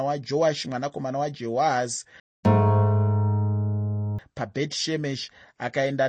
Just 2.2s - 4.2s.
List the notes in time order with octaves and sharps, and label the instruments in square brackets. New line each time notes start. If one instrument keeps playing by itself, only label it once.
[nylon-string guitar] G#2 A3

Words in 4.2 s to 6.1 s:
pabheti shemeshi akaenda